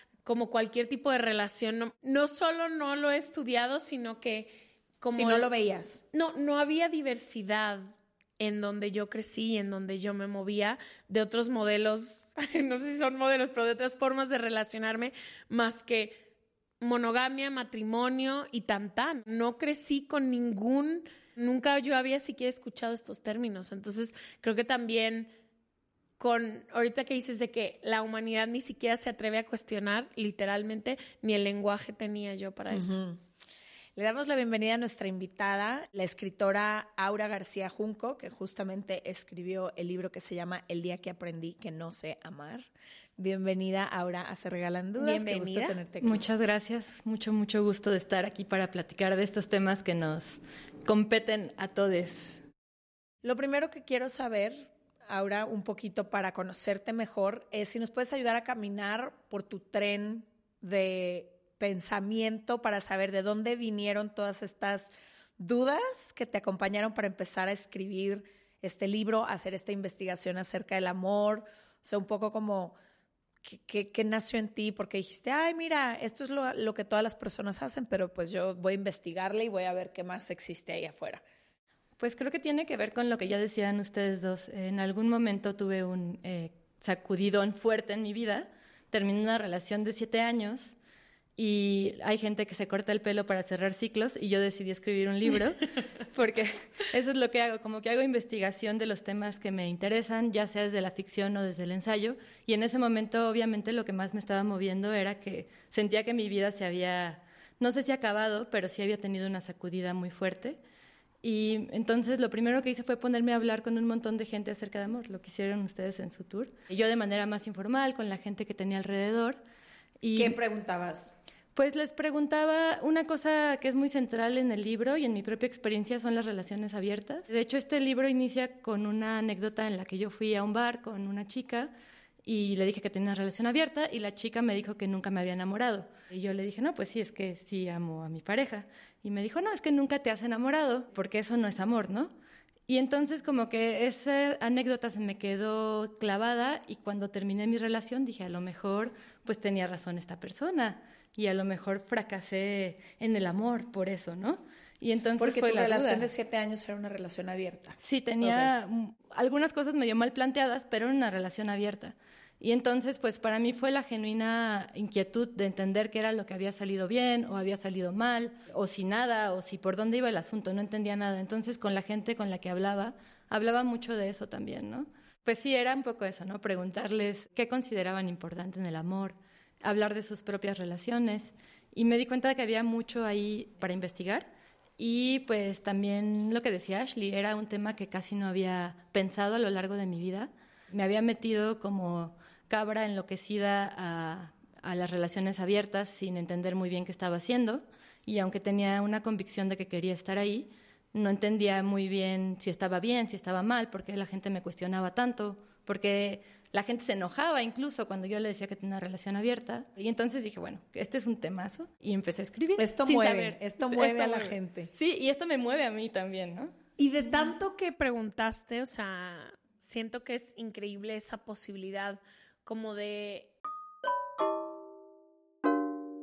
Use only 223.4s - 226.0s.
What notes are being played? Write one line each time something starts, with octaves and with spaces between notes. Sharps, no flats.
D#6
C#5 D5 B5
E4 G4 D#5 A5 D6 E6
D4 F#4 G4 A#4 C#5 F5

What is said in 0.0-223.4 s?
como cualquier tipo de relación, no, no solo no lo he estudiado, sino que como si no lo veías. No, no había diversidad en donde yo crecí, en donde yo me movía, de otros modelos, no sé si son modelos, pero de otras formas de relacionarme, más que monogamia, matrimonio y tan tan. No crecí con ningún, nunca yo había siquiera escuchado estos términos. Entonces, creo que también con, ahorita que dices de que la humanidad ni siquiera se atreve a cuestionar, literalmente, ni el lenguaje tenía yo para eso. Le damos la bienvenida a nuestra invitada, la escritora Aura García Junco, que justamente escribió el libro que se llama El día que aprendí que no sé amar. Bienvenida, Aura, a Se Regalan Dudas. Bienvenida. tenerte aquí. Muchas gracias. Mucho, mucho gusto de estar aquí para platicar de estos temas que nos competen a todos. Lo primero que quiero saber Aura, un poquito para conocerte mejor, es si nos puedes ayudar a caminar por tu tren de pensamiento para saber de dónde vinieron todas estas dudas que te acompañaron para empezar a escribir este libro, hacer esta investigación acerca del amor, o sea, un poco como qué, nació en ti, porque dijiste, ay, mira, esto es lo, que todas las personas hacen, pero pues yo voy a investigarle y voy a ver qué más existe ahí afuera. Pues creo que tiene que ver con lo que ya decían ustedes dos. En algún momento tuve un eh, sacudidón fuerte en mi vida. Terminé una relación de siete años y hay gente que se corta el pelo para cerrar ciclos y yo decidí escribir un libro porque eso es lo que hago, como que hago investigación de los temas que me interesan, ya sea desde la ficción o desde el ensayo y en ese momento obviamente lo que más me estaba moviendo era que sentía que mi vida se había, no sé si acabado, pero sí había tenido una sacudida muy fuerte. Y entonces lo primero que hice fue ponerme a hablar con un montón de gente acerca de amor, lo que hicieron ustedes en su tour. Y yo de manera más informal, con la gente que tenía alrededor. Y ¿Qué preguntabas? Pues les preguntaba una cosa que es muy central en el libro y en mi propia experiencia son las relaciones abiertas. De hecho, este libro inicia con una anécdota en la que yo fui a un bar con una chica y le dije que tenía una relación abierta y la chica me dijo que nunca me había enamorado. Y yo le dije, no, pues sí, es que sí amo a mi pareja. Y me dijo, no, es que nunca te has enamorado, porque eso no es amor, ¿no? Y entonces como que esa anécdota se me quedó clavada y cuando terminé mi relación dije, a lo mejor pues tenía razón esta persona y a lo mejor fracasé en el amor por eso, ¿no? Y entonces Porque fue tu la relación duda. de siete años era una relación abierta. Sí, tenía algunas cosas medio mal planteadas, pero era una relación abierta. Y entonces, pues para mí fue la genuina inquietud de entender qué era lo que había salido bien o había salido mal, o si nada, o si por dónde iba el asunto, no entendía nada. Entonces, con la gente con la que hablaba, hablaba mucho de eso también, ¿no? Pues sí, era un poco eso, ¿no? Preguntarles qué consideraban importante en el amor, hablar de sus propias relaciones. Y me di cuenta de que había mucho ahí para investigar. Y pues también lo que decía Ashley, era un tema que casi no había pensado a lo largo de mi vida. Me había metido como cabra enloquecida a, a las relaciones abiertas sin entender muy bien qué estaba haciendo y aunque tenía una convicción de que quería estar ahí, no entendía muy bien si estaba bien, si estaba mal, porque la gente me cuestionaba tanto, porque la gente se enojaba incluso cuando yo le decía que tenía una relación abierta. Y entonces dije, bueno, este es un temazo y empecé a escribir. Esto mueve, esto mueve a la gente. Sí, y esto me mueve a mí también, ¿no? Y de tanto que preguntaste, o sea, siento que es increíble esa posibilidad como de...